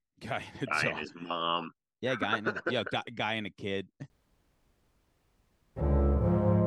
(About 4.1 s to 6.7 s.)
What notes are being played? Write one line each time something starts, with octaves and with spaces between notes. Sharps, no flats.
C#2 D3
G#2 F3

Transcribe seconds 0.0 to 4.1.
guy in a guy and his mom. Yeah guy in a, yeah guy, guy and a kid,